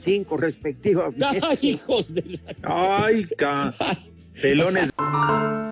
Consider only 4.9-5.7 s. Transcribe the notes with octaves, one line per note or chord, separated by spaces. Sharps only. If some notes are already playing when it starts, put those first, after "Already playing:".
D3 C6 E6
A#5 D6
F6
A3 C6 E6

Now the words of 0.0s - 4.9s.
cinco respectivamente. Ay, hijos de la... Ay, ca... Pelones